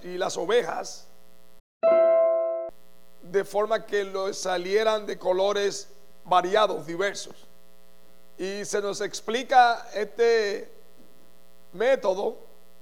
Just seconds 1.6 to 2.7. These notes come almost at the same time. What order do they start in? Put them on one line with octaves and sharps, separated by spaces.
E5 C5 F4